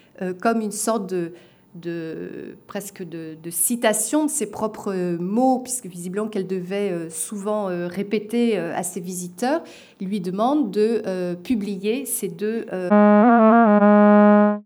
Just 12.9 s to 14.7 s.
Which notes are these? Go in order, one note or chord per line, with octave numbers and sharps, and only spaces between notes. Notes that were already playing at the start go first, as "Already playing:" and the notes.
Already playing: G#3
B3
A#3
A3
A#3
G#3
G#3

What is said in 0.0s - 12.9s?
euh, comme une sorte de, de presque de, citation de ses propres mots, puisque visiblement qu'elle devait euh, souvent euh, répéter à ses visiteurs, lui demande de publier ces deux,